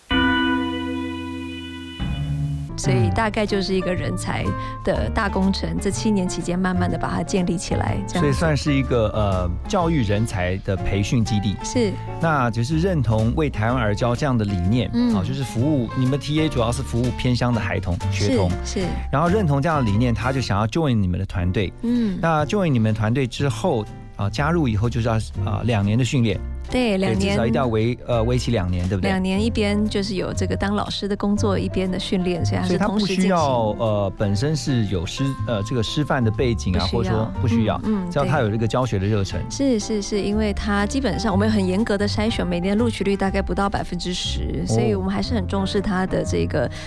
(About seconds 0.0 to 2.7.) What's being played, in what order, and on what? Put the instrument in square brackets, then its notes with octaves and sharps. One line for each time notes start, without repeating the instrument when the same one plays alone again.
[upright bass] F2 [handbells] C4 E4 [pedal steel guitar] B4
[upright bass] D2 C#3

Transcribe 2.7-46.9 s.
所以大概就是一个人才的大工程，这七年期间慢慢的把它建立起来，这样。所以算是一个呃教育人才的培训基地。是，那就是认同为台湾而教这样的理念，嗯，啊，就是服务你们 TA 主要是服务偏乡的孩童学童，是。然后认同这样的理念，他就想要 join 你们的团队，嗯，那 join 你们团队之后。啊，加入以后就是要啊两年的训练。对，两年至少一定要为呃为期两年，对不对？两年一边就是有这个当老师的工作，一边的训练，所以是同时进行。不需要呃本身是有师呃这个师范的背景啊，或者说不需要，嗯，只要他有这个教学的热忱。是是是，因为他基本上我们很严格的筛选，每年录取率大概不到百分之十，所以我们还是很重视他的这个